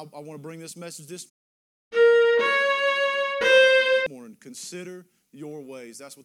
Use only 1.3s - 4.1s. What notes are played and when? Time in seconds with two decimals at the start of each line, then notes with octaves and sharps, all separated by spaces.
1.93 A#4
2.40 C#5
3.41 C5